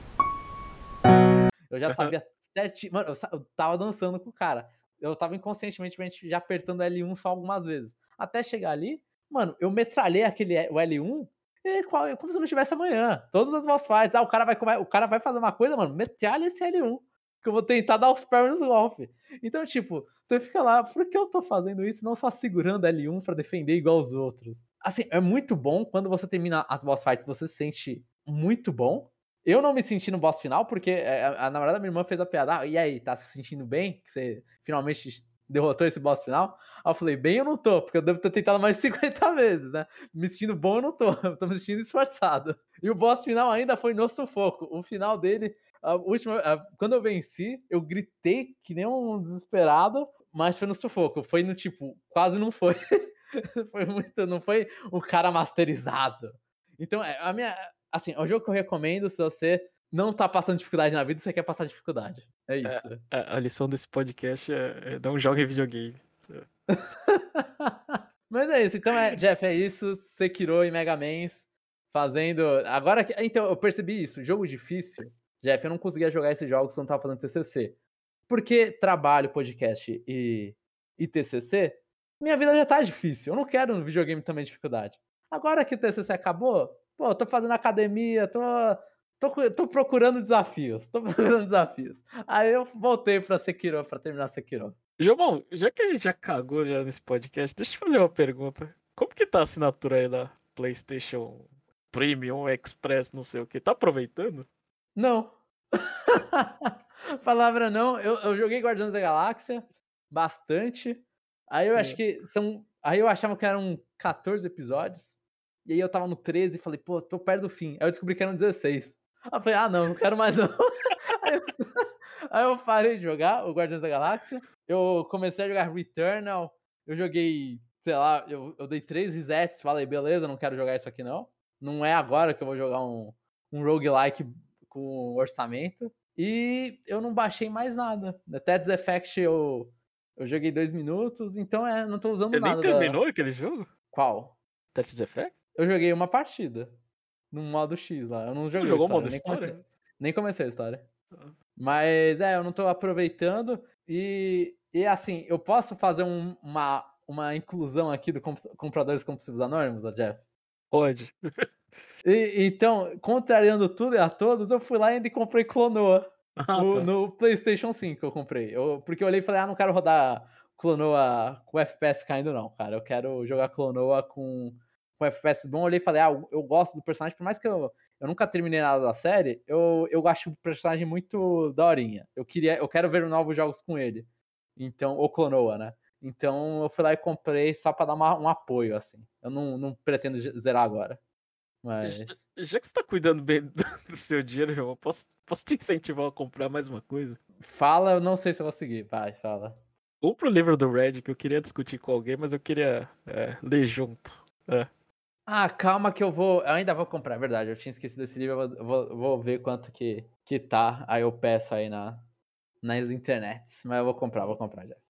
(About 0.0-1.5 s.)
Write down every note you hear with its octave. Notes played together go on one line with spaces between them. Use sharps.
C#6
B2 F#3 F#5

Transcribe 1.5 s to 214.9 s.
Eu já sabia certinho. Mano, eu, eu tava dançando com o cara. Eu tava inconscientemente já apertando L1 só algumas vezes. Até chegar ali, mano, eu metralhei aquele o L1 e qual, como se não tivesse amanhã. Todas as boss fights. Ah, o cara vai, o cara vai fazer uma coisa, mano, metralha esse L1 que eu vou tentar dar os parries golpe. Então, tipo, você fica lá, por que eu tô fazendo isso? Não só segurando L1 para defender igual os outros. Assim, é muito bom quando você termina as boss fights, você se sente muito bom. Eu não me senti no boss final, porque é, a, a namorada da minha irmã fez a piada, ah, e aí, tá se sentindo bem? Que você finalmente derrotou esse boss final? Aí eu falei, bem eu não tô, porque eu devo ter tentado mais 50 vezes, né? Me sentindo bom eu não tô, eu tô me sentindo esforçado. E o boss final ainda foi no sufoco. O final dele a última, a, quando eu venci, eu gritei que nem um desesperado, mas foi no sufoco. Foi no tipo, quase não foi. foi muito, não foi um cara masterizado. Então, é, a minha, assim, é um jogo que eu recomendo se você não tá passando dificuldade na vida, você quer passar dificuldade. É, é isso. É, a lição desse podcast é, é não jogue videogame. Mas é isso, então é, Jeff, é isso. Sekiro e Mega Mans fazendo. Agora que. Então, eu percebi isso. Jogo difícil Jeff, eu não conseguia jogar esses jogos quando eu tava fazendo TCC. Porque trabalho, podcast e, e TCC, minha vida já tá difícil. Eu não quero no videogame também dificuldade. Agora que o TCC acabou, pô, tô fazendo academia, tô, tô, tô procurando desafios, tô procurando desafios. Aí eu voltei pra Sekiro, pra terminar Sekiro. João, já que a gente já cagou já nesse podcast, deixa eu fazer uma pergunta. Como que tá a assinatura aí da PlayStation Premium Express, não sei o que? Tá aproveitando? Não. Palavra não. Eu, eu joguei Guardiões da Galáxia bastante. Aí eu é. acho que são. Aí eu achava que eram 14 episódios. E aí eu tava no 13 e falei, pô, tô perto do fim. Aí eu descobri que eram 16. Aí eu falei, ah, não, não quero mais não. aí, eu, aí eu parei de jogar o Guardiões da Galáxia. Eu comecei a jogar Returnal. Eu joguei, sei lá, eu, eu dei três resets. Falei, beleza, não quero jogar isso aqui não. Não é agora que eu vou jogar um, um roguelike com orçamento. E eu não baixei mais nada. Até Effect eu, eu joguei dois minutos, então é, não tô usando Você nada. Você nem terminou da... aquele jogo? Qual? Tetris Effect? Eu joguei uma partida. No modo X lá. Eu não joguei. Você jogou modo nem história? Comecei, nem comecei a história. Ah. Mas é, eu não tô aproveitando. E, e assim, eu posso fazer um, uma, uma inclusão aqui do comp compradores compulsivos anônimos, Jeff? Pode. E, então, contrariando tudo e a todos, eu fui lá e ainda comprei Clonoa. Ah, no, tá. no, PlayStation 5 eu comprei. Eu, porque eu olhei e falei, ah, não quero rodar Clonoa com FPS caindo, não, cara. Eu quero jogar Clonoa com, com FPS bom. Eu olhei e falei, ah, eu gosto do personagem, por mais que eu, eu nunca terminei nada da série, eu, eu acho o personagem muito daorinha. Eu queria, eu quero ver novos jogos com ele. Então, ou Clonoa, né? Então eu fui lá e comprei só pra dar uma, um apoio, assim. Eu não, não pretendo zerar agora. Mas. Já, já que você tá cuidando bem do, do seu dinheiro, João, posso, posso te incentivar a comprar mais uma coisa? Fala, eu não sei se eu vou seguir. Vai, fala. Compra o livro do Red que eu queria discutir com alguém, mas eu queria é, ler junto. É. Ah, calma que eu vou. Eu ainda vou comprar, é verdade. Eu tinha esquecido desse livro, eu vou, vou, ver quanto que, que tá. Aí eu peço aí na, nas internets. Mas eu vou comprar, vou comprar já.